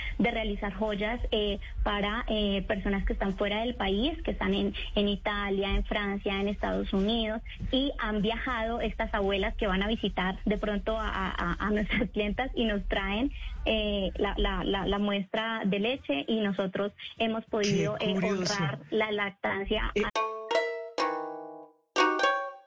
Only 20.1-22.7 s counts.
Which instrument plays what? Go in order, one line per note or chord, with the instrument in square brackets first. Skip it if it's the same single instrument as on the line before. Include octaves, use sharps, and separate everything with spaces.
[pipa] A3
A#4 E5
D#3 E3
D#4 F#4 G4
C#5 G5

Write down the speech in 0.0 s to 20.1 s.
de realizar joyas eh, para eh, personas que están fuera del país, que están en, en Italia, en Francia, en Estados Unidos, y han viajado estas abuelas que van a visitar de pronto a, nuestras clientas y nos traen eh, la, la, muestra de leche y nosotros hemos podido honrar la lactancia